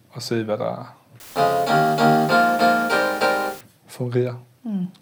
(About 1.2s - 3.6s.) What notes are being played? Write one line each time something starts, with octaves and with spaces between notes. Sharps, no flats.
F2 C#3 G#3
D#2 D#3 A#3 C#4
D#2 D#3 A#3 C#4
G#2 F3 A#3 F4
G#2 F3 A#3 F4
G#2 G3 C4 G4 A#4
G#2 G3 C4 G4 A#4